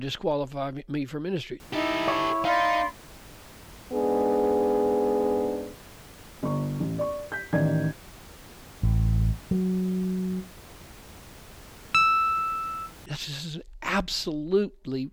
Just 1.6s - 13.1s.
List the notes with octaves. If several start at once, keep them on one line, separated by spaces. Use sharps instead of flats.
D#4 E4 G4 A4
C#5
D#4 D5 F5 B5 C6
G#2 G#3 B3 D4 G#4
G1 C#6
A1
D5 C#6
G6 B6
A1 D#3 D5 G#6
A1
F#3
E6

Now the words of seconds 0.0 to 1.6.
disqualify me for ministry.